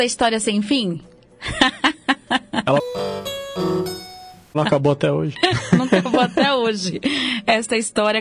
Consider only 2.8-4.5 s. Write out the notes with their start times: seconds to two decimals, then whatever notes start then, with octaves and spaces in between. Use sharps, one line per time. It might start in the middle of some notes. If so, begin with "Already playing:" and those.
Already playing: B4
2.95 G2 D3
3.26 C#5
3.56 F#2 E3
3.86 F#5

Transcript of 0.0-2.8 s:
história sem fim? Ela